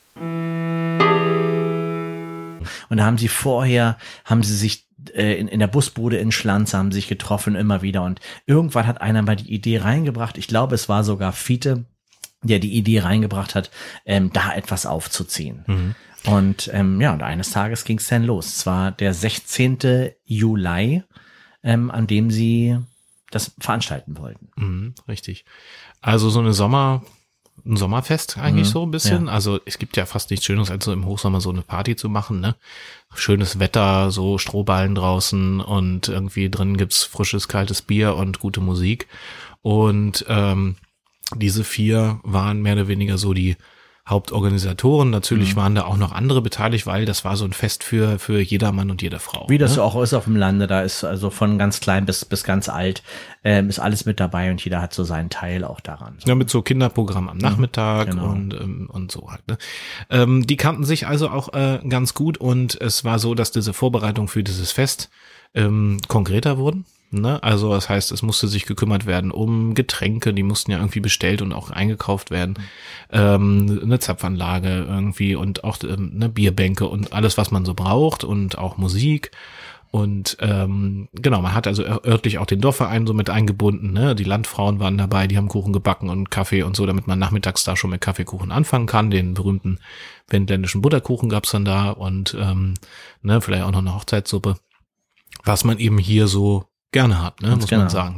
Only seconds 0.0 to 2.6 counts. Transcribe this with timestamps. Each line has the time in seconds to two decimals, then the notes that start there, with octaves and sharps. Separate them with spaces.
0.19 E3
1.00 G4 G#4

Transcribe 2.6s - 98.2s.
Mhm. Und da haben sie vorher, haben sie sich äh, in, in der Busbude in Schlanz haben sich getroffen immer wieder und irgendwann hat einer mal die Idee reingebracht, ich glaube es war sogar Fiete, der die Idee reingebracht hat, ähm, da etwas aufzuziehen. Mhm. Und ähm, ja, und eines Tages ging es dann los. Es war der 16. Juli, ähm, an dem sie das veranstalten wollten. Mhm, richtig. Also so eine Sommer, ein Sommerfest eigentlich mhm, so ein bisschen. Ja. Also es gibt ja fast nichts Schönes, als so im Hochsommer so eine Party zu machen, ne? Schönes Wetter, so Strohballen draußen und irgendwie drin gibt's frisches, kaltes Bier und gute Musik. Und ähm, diese vier waren mehr oder weniger so die Hauptorganisatoren. Natürlich mhm. waren da auch noch andere beteiligt, weil das war so ein Fest für, für jeder Mann und jede Frau. Wie das ne? auch ist auf dem Lande, da ist also von ganz klein bis, bis ganz alt, ähm, ist alles mit dabei und jeder hat so seinen Teil auch daran. So. Ja, mit so Kinderprogramm am mhm. Nachmittag genau. und, ähm, und so halt. Ne? Ähm, die kannten sich also auch äh, ganz gut und es war so, dass diese Vorbereitung für dieses Fest ähm, konkreter wurden. Ne? Also das heißt, es musste sich gekümmert werden um Getränke, die mussten ja irgendwie bestellt und auch eingekauft werden. Ähm, eine Zapfanlage irgendwie und auch ähm, eine Bierbänke und alles, was man so braucht und auch Musik. Und ähm, genau, man hat also örtlich auch den Dorfverein so mit eingebunden. Ne? Die Landfrauen waren dabei, die haben Kuchen gebacken und Kaffee und so, damit man nachmittags da schon mit Kaffeekuchen anfangen kann. Den berühmten wendländischen Butterkuchen gab's dann da und ähm, ne, vielleicht auch noch eine Hochzeitssuppe. Was man eben hier so gerne hat, ne, muss genau. man sagen.